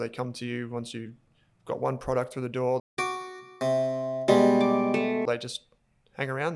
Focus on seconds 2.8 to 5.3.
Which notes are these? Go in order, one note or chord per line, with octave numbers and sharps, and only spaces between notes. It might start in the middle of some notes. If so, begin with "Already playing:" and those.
F#4 D6
C3
B2 G3 G#3
D6
A3